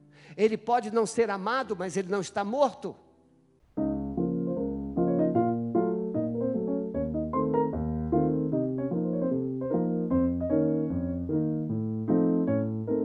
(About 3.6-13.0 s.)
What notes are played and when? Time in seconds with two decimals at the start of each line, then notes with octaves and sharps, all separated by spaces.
3.77 C#2 D#4 D#5
4.17 C#3 F3 A#3 F4
4.47 C5
4.56 C#2 A#4
4.96 C#3 F3 A#3 F4 D#5
5.07 C#5
5.18 D#4 D#5
5.35 A#2 F4 F5
5.75 F#3 A3 F4 F5
6.14 A#2 D#4 D#5
6.34 A#4
6.41 C4 C5
6.54 F#3 A3
6.67 C#4 C#5
6.94 D#2 C#4 C#5
7.14 D#4 D#5
7.33 D#3 A3 C4 C5 C6
7.54 A#4 A#5
7.73 D#2
8.12 D#3 A3 C4 F4 F5
8.52 C3 D#4 D#5
8.78 C#4 C#5
8.91 F3 A#3 D#4
9.05 C5
9.13 C#5
9.21 C4 C5
9.31 C3 A4
9.61 C5
9.70 F3 A#3 D#4 A#4
10.10 F2 C4 C5
10.41 D#5
10.50 D#3 A#3 C#4 D#4 C#5
10.90 F2
11.29 D#3 A#3 D#4
11.69 A2
12.08 F3 A3 C4 D#4
12.47 A2 C#4 C#5
12.87 A3 C4 D#4 A#4